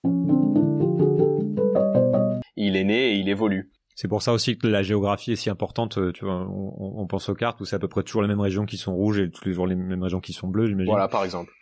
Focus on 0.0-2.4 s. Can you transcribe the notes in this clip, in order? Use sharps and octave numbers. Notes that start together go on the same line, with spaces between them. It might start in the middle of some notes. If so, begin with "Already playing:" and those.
F3 C#4
D3
C4 D4
G#3
D4 E4
D3
F3 F4 G4
D3 F#4 G#4
D3 G4 A4
G#3
G3 A4 B4
G3 C#5 D#5
B2 C5 D5
G3 C#5 D#5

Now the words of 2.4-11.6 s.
il est né et il évolue. C'est pour ça aussi que la géographie est si importante. euh, Tu vois, on, on pense aux cartes où c'est à peu près toujours les mêmes régions qui sont rouges et tous les jours les mêmes régions qui sont bleues, j'imagine. Voilà par exemple.